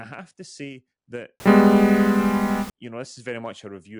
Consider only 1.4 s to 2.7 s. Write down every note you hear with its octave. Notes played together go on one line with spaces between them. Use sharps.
G3 G#3 B3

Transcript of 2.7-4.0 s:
you know, this is very much a review